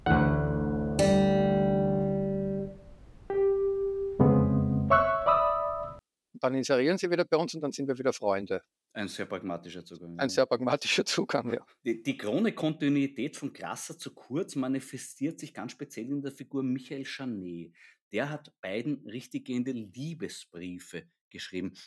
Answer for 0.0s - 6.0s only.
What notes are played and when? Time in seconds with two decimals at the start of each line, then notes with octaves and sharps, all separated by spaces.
0.06 A1 D2 D3 F#5 F#6
0.99 G3
3.30 G4
4.19 F2 C#3 G#3 B3 C4
4.90 C#5 E5 C#6 E6 F#6
5.26 D5 E5 B5 D#6 E6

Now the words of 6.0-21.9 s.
Dann inserieren sie wieder bei uns und dann sind wir wieder Freunde. Ein sehr pragmatischer Zugang. Ein sehr pragmatischer Zugang, ja. Die, die krone Kontinuität von Grasser zu Kurz manifestiert sich ganz speziell in der Figur Michael Chanet. Der hat beiden richtiggehende Liebesbriefe geschrieben.